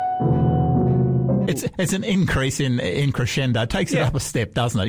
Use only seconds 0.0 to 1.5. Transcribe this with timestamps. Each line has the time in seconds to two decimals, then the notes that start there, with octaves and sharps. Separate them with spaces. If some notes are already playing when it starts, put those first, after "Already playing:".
Already playing: F#5
0.20 E1 D2 C3 E3 A3
0.75 C2 A#2 F#3 A#3
1.29 B2 G3 C5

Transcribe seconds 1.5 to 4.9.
It's it's an increase in in crescendo. It takes it up a step, doesn't it?